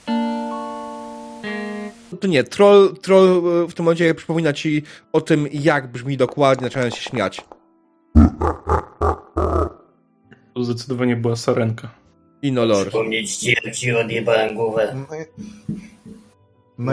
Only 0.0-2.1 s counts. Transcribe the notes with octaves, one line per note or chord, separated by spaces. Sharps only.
A#3 D4
C#6
G#3 A#3